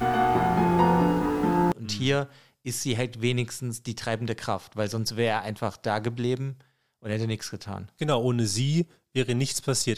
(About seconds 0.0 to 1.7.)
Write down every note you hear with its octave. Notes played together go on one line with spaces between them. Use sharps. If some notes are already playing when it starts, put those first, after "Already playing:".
Already playing: D#2 B2 A#3 F#5
A#3 F#5
F1 F#5
F3 G#5
B3 A#5
D3
F2
F3